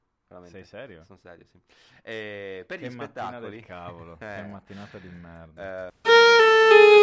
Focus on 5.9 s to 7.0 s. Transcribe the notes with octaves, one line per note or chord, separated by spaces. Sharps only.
A#4
A4
G#4